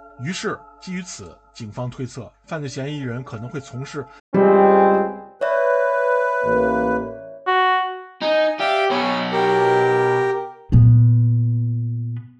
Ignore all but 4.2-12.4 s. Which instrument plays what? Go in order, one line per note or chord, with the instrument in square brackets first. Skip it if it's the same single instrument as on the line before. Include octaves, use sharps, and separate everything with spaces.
[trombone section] C#2 G#3 C4 [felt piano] G3
[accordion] B4 [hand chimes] C#5 D5 E5
[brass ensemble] A1 A#3
[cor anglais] F#4
[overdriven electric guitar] D#4 [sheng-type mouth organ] G#5
[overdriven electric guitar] G4 [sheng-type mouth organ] D5 E5 F5
[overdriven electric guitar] B2 C#5 [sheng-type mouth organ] G#5 B5
[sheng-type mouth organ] G4 A#4
[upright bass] A#2 B3